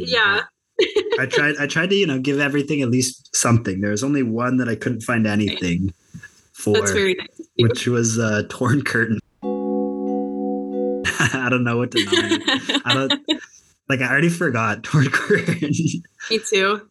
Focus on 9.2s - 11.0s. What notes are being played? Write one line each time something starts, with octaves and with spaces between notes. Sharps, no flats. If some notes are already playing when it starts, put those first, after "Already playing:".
G#3 C#4 F#4 B4 F#5
G#3 C#4 F#4 B4 F#5
G#3 C#4 F#4 B4 F#5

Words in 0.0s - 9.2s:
yeah. I tried I tried to, you know, give everything at least something. There was only one that I couldn't find anything for, That's very nice. which was uh Torn Curtain.